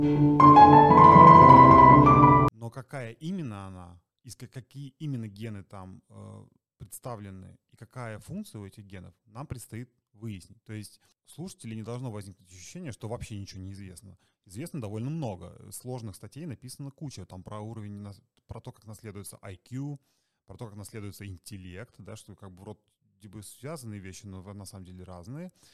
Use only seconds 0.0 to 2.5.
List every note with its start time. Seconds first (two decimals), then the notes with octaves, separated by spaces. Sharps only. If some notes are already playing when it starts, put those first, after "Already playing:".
Already playing: D3
0.16 D3
0.40 D3 C6
0.56 G#5
0.64 D3
0.73 A5
0.89 E3 B5
0.97 C6
1.04 B5
1.12 C6
1.15 E3 B5
1.27 C6
1.35 B5
1.40 C3 C6
1.49 B5
1.56 C6
1.64 C2 B5
1.71 C6
1.78 B5
1.90 D3 C6
2.06 D6
2.15 D3
2.23 B5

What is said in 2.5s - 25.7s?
Но какая именно она, и какие именно гены там представлены, и какая функция у этих генов, нам предстоит выяснить. То есть слушателей не должно возникнуть ощущение, что вообще ничего не известно. Известно довольно много. Сложных статей написано куча. Там про уровень, про то, как наследуется IQ, про то, как наследуется интеллект, да, что как бы вроде бы связанные вещи, но на самом деле разные.